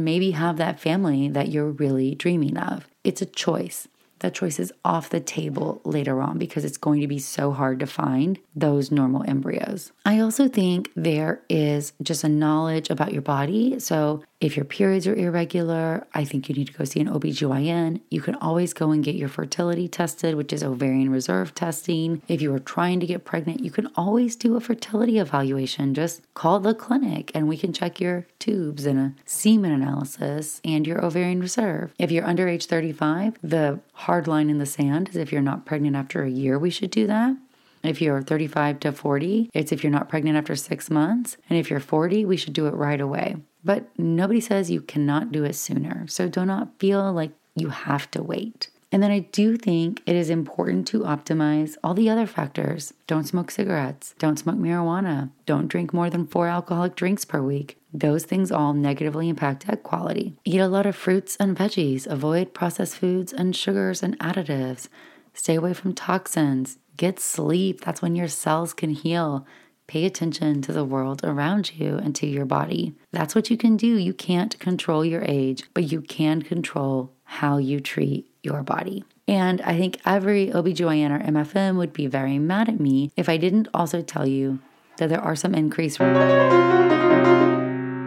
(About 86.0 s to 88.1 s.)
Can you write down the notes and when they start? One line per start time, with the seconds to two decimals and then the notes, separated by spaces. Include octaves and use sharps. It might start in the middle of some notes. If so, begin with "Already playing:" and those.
Already playing: C3 F#3
86.15 C#5
86.20 D#5
86.29 C#5
86.39 C5
86.50 F4
86.70 F#4
86.80 F4
86.90 D#4
87.00 F4
87.09 C3 F#3 D#4
87.24 F4
87.40 D#4